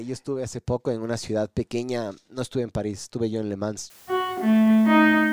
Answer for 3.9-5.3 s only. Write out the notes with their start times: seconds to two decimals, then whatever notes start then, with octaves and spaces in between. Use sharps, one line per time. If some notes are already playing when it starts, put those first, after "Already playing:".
4.09 F#4
4.40 A3
4.87 D#4